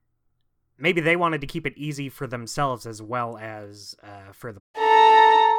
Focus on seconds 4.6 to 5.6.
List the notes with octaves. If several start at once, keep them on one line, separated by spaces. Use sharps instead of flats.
A4 A#5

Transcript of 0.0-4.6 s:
maybe they wanted to keep it easy for themselves as well as uh, for the